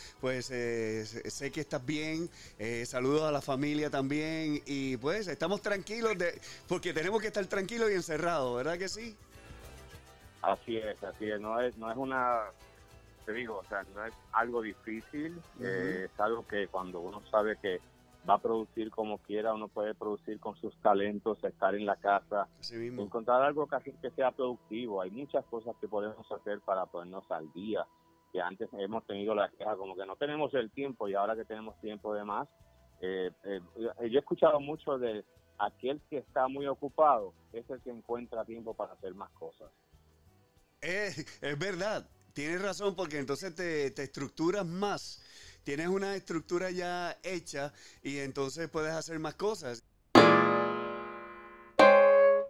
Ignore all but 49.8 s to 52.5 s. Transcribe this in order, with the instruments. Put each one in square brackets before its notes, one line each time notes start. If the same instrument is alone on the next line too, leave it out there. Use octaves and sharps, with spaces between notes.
[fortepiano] A#2 E3 G#3 [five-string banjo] G#4 D5
[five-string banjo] G#3 [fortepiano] C5 G5 [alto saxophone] C#5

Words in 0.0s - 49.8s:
pues eh, sé que estás bien. Eh, saludos a la familia también. Y pues estamos tranquilos de, porque tenemos que estar tranquilos y encerrados, ¿verdad que sí? Así es, así es, no es, no es una, te digo, o sea, no es algo difícil, eh, es algo que cuando uno sabe que va a producir como quiera, uno puede producir con sus talentos, estar en la casa, encontrar algo que sea productivo. Hay muchas cosas que podemos hacer para ponernos al día. Que antes hemos tenido la queja como que no tenemos el tiempo y ahora que tenemos tiempo de más. eh, eh, yo he escuchado mucho de aquel que está muy ocupado es el que encuentra tiempo para hacer más cosas. Eh, es verdad, tienes razón porque entonces te, te estructuras más. Tienes una estructura ya hecha y entonces puedes hacer más cosas.